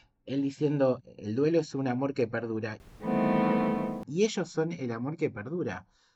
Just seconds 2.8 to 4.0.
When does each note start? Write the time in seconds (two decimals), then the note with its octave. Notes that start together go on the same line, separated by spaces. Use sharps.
3.02 D#3 E3 G3 A3 B3 C4